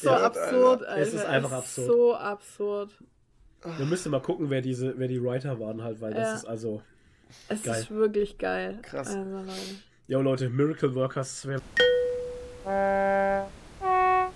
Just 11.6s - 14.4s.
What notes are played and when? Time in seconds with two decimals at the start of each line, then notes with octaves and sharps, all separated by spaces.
11.77 B4 A#6
12.67 G3
13.83 F#4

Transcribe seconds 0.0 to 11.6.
so absurd, Alter. Es ist einfach absurd. So absurd. Wir müssen mal gucken, wer diese, wer die Writer waren halt, weil das ist also. Es Geil. ist wirklich geil. Krass. Also, Leute. Ja, Leute, Miracle Workers, wer